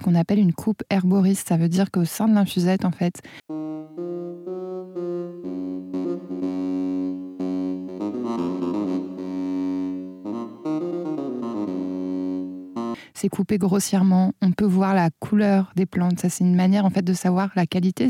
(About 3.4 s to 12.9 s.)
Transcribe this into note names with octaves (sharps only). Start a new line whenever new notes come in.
D#3
F3
F#3
F3
F#2
F#2
F3
F#2
F#2
F#2
F#2
G#2
B2
A#2
F2
F#2
F2
G#2
F#2
F#2
G#2
A#2
D#3
F3
F3
D#3
C#3
B2
A#2
G#2
F#2
A#2